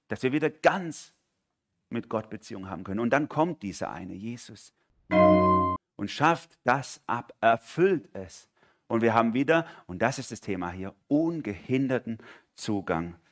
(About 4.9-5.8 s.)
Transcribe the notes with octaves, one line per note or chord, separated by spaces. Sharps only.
F#2 D#4 D#5 F5 C6